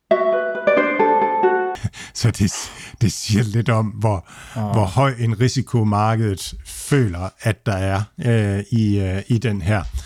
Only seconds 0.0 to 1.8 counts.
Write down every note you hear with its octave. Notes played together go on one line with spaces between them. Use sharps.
F#4 E5
B4
B4
D5
D4 C5
A4
A4
F#4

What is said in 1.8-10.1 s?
så det, det siger lidt om, hvor, oh. hvor høj en risiko markedet føler, at der er øh, i, øh, i den her.